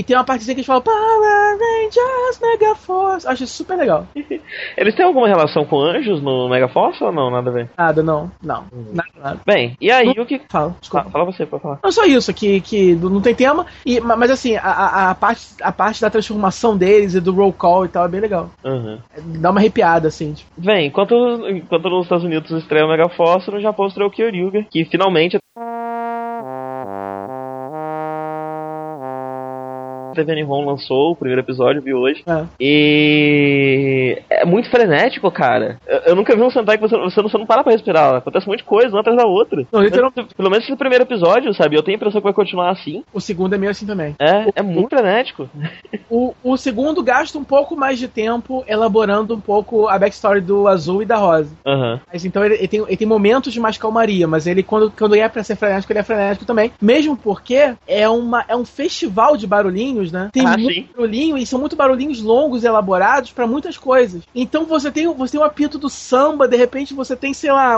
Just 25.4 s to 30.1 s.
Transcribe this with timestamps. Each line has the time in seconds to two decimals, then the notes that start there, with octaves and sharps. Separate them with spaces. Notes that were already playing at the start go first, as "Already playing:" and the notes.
25.57 A#3
26.42 C3
26.84 G2
27.27 C3
27.71 D#3
28.99 C3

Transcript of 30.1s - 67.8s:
TV Nihon lançou o primeiro episódio, vi hoje. É. E é muito frenético, cara. Eu, eu nunca vi um Sentai que você, você, não, você não para pra respirar. Acontece um monte de coisa, uma atrás da outra. Não, literalmente- Mas, Pelo menos esse primeiro episódio, sabe? Eu tenho a impressão que vai continuar assim. O segundo é meio assim também. É, é muito frenético. O, o segundo gasta um pouco mais de tempo elaborando um pouco a backstory do Azul e da Rosa. Aham. Mas então ele, ele tem, ele tem momentos de mais calmaria, mas ele, quando, quando é pra ser frenético, ele é frenético também. Mesmo porque é, uma, é um festival de barulhinhos, né? Tem Ah, muito sim. barulhinho e são muito barulhinhos longos e elaborados pra muitas coisas. Então você tem, você tem um apito do samba, de repente você tem, sei lá,